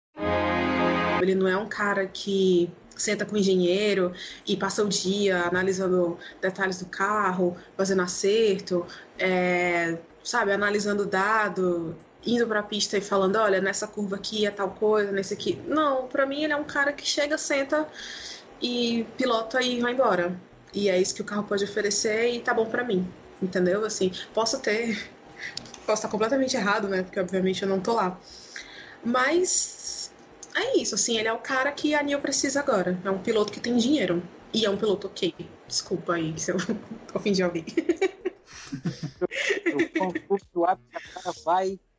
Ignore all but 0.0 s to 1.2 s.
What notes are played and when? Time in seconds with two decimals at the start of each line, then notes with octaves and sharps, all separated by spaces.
0.20 F2 F3 G#3 D#4